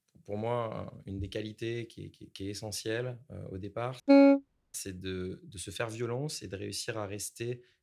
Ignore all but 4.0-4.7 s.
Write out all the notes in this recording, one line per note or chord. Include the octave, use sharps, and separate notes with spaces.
C#4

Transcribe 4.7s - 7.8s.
c'est de, de se faire violence et de réussir à rester